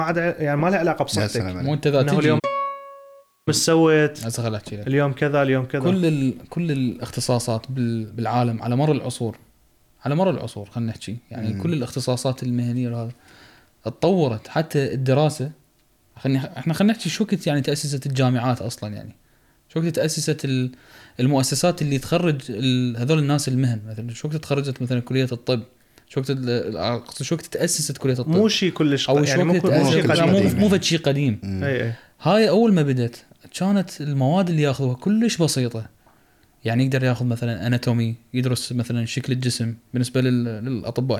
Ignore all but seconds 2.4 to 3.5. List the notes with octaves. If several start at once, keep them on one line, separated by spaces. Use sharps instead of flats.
C#5